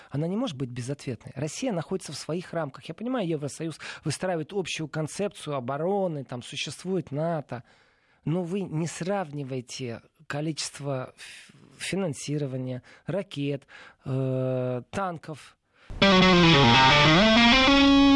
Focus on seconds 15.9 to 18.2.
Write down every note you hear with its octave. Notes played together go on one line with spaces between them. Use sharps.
G3
F#3
F#3
F3
E3
C#3
A#2
C3
D3
D#3
A3
A#3
C4
C#4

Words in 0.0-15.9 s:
она не может быть безответной. Россия находится в своих рамках. Я понимаю, Евросоюз выстраивает общую концепцию обороны, там существует НАТО но вы не сравниваете количество финансирования, ракет, э, танков